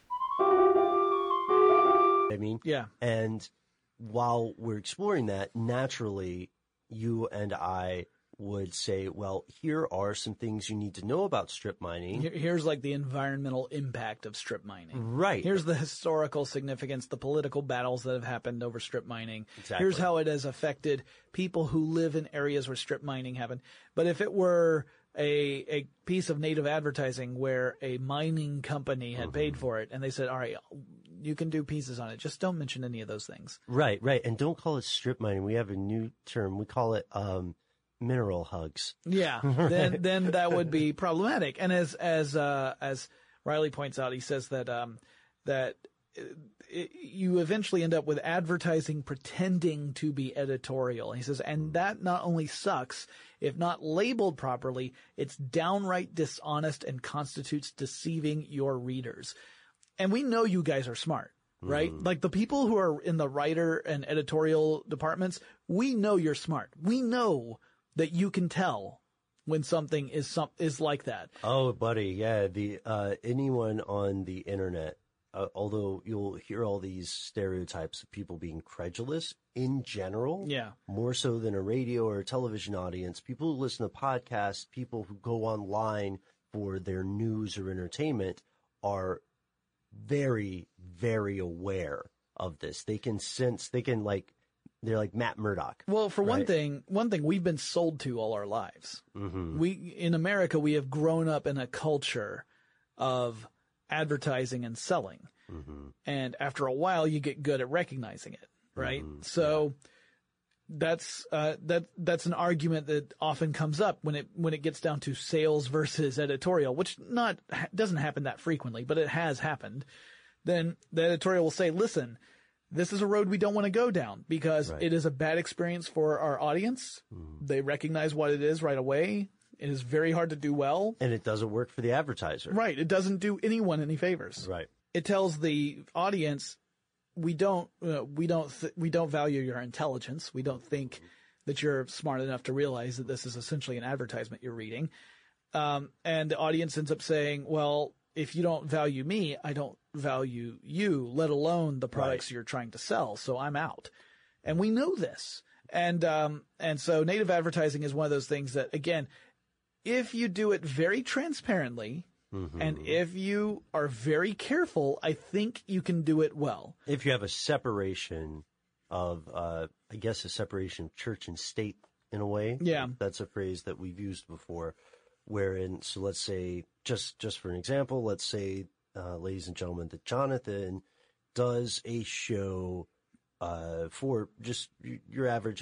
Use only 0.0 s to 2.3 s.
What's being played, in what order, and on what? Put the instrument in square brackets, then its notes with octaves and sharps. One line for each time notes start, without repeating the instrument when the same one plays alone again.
[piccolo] B5
C6
C#6
[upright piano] F4 G4 [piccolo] D6
[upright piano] F#4
F4 G4
[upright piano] F4 G4 [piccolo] D6
[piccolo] C#6
C6
[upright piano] F#4 G#4 [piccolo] D6
[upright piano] F4
F#4
F4 G4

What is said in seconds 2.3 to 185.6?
I mean? Yeah. And while we're exploring that, naturally, you and I would say, well, here are some things you need to know about strip mining. Here's like the environmental impact of strip mining. Right. Here's the historical significance, the political battles that have happened over strip mining. Exactly. Here's how it has affected people who live in areas where strip mining happened. But if it were a, a piece of native advertising where a mining company had Mm-hmm. paid for it and they said, all right, you can do pieces on it. Just don't mention any of those things. Right, right. And don't call it strip mining. We have a new term. We call it, um, mineral hugs. Yeah, then then that would be problematic. And as as uh, as Riley points out, he says that um, that uh, it, you eventually end up with advertising pretending to be editorial. He says, and that not only sucks, if not labeled properly, it's downright dishonest and constitutes deceiving your readers. And we know you guys are smart. Right? Like the people who are in the writer and editorial departments, we know you're smart. We know that you can tell when something is some, is like that. Oh, buddy. Yeah. The, uh, anyone on the internet, uh, although you'll hear all these stereotypes of people being credulous in general. Yeah. More so than a radio or a television audience. People who listen to podcasts, people who go online for their news or entertainment are very, very aware of this. They can sense, they can like, they're like Matt Murdock. Well, for one thing, one thing we've been sold to all our lives. Mm-hmm. We, in America, we have grown up in a culture of advertising and selling. Mm-hmm. And after a while, you get good at recognizing it, right? Mm-hmm. So that's, uh, that, that's an argument that often comes up when it, when it gets down to sales versus editorial, which not, doesn't happen that frequently, but it has happened. Then the editorial will say, listen, this is a road we don't want to go down because Right. it is a bad experience for our audience. They recognize what it is right away. It is very hard to do well. And it doesn't work for the advertiser. Right. It doesn't do anyone any favors. Right. It tells the audience, we don't, uh, we don't, th- we don't value your intelligence. We don't think that you're smart enough to realize that this is essentially an advertisement you're reading. Um, and the audience ends up saying, well, if you don't value me, I don't value you, let alone the products Right. you're trying to sell. So I'm out. And we know this. And, um, and so native advertising is one of those things that, again, if you do it very transparently and if you are very careful, I think you can do it well. If you have a separation of, uh, I guess a separation of church and state in a way. Yeah. That's a phrase that we've used before. Wherein, so let's say, just, just for an example, let's say, uh, ladies and gentlemen, that Jonathan does a show, uh, for just your average